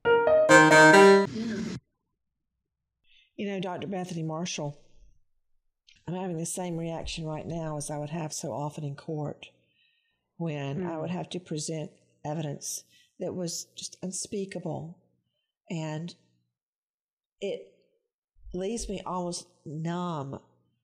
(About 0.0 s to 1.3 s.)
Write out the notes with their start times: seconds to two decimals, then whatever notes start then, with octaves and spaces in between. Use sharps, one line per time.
0.05 A#4
0.27 D#5
0.49 D#3 C5
0.71 D#3 D#5
0.93 G3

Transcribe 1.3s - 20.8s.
Yeah. You know, Dr. Bethany Marshall, I'm having the same reaction right now as I would have so often in court when I would have to present evidence that was just unspeakable. And it leaves me almost numb